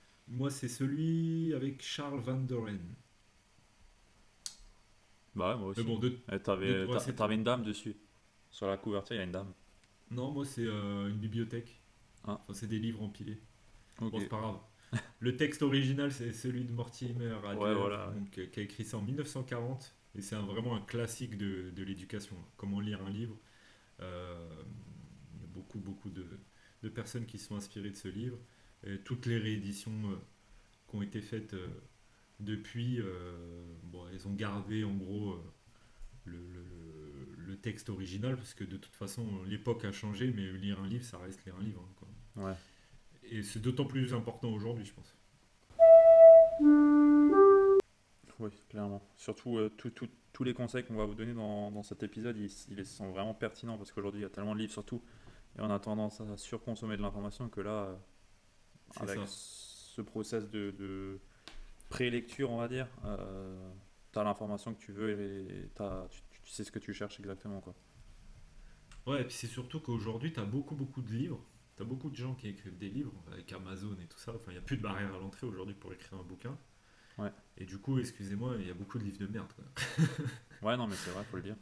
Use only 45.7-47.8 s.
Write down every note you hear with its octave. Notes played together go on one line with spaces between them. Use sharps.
E5
D4
G4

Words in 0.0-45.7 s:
Moi, c'est celui avec Charles Van Doren. Bah ouais, moi aussi. Mais bon, Eh, T'avais une dame dessus. Sur la couverture, il y a une dame. non, moi, c'est euh, une bibliothèque. Ah. Enfin, c'est des livres empilés. Bon, c'est pas grave. Le texte original, c'est celui de Mortimer Adler, Ouais, voilà, ouais. donc, euh, qui a écrit ça en 1940. Et c'est un- vraiment un classique de, de l'éducation. Comment lire un livre. Euh, il y a beaucoup, beaucoup de, de personnes qui sont inspirées de ce livre. Et toutes les rééditions euh, qui ont été faites depuis, bon, elles ont gardé en gros le, le- le texte original, parce que de toute façon, l'époque a changé, mais lire un livre, ça reste lire un livre. hein, quoi. Ouais, Et c'est d'autant plus important aujourd'hui, je pense.